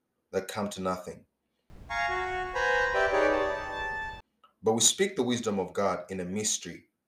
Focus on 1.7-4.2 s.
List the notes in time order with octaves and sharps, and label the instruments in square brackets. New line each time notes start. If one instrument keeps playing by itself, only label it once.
[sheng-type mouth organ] F5 G#5 A#5 C#6
F#4
B4 C5 G#5 A#5 B5
G4 B4 D5 E5 G5
D#4 G4 G#4 B4 C#5 D5
A5